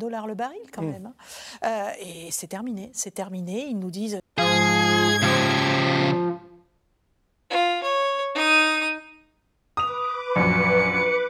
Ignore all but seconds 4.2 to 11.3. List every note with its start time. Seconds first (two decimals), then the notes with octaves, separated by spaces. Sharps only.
4.38 G#2 F3 G#4 G#6
5.22 C#3 F3 G4
7.50 F4
7.83 C#5
8.35 D#4 D#6
9.77 B4 D6 D#6 F7
10.36 A#1 F#2 C#7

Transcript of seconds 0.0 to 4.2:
dollars le baril quand mm. même. Hein. Euh, et c'est terminé. C'est terminé. Ils nous disent